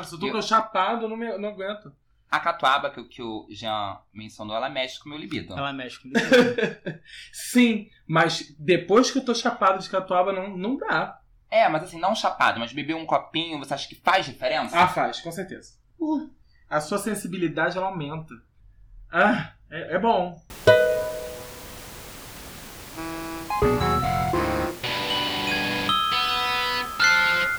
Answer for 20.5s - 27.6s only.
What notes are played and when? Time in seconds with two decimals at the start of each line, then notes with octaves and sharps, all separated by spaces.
20.67 B4 D#5
22.97 E3
23.50 G#5 C6
23.62 A#1 B2 B3 D4 G#4
23.81 D#2 B2 F#3 F#4 G#4 E6
24.03 F1 A#2 F5 F#5
24.33 D2 G#2 D#3 E3 C4 F4
24.84 G2 B2
25.10 F#7
25.47 G#6 D#7
25.89 D#6 E6 G7
26.13 B3
27.00 C5 A5 F6 F#6 C7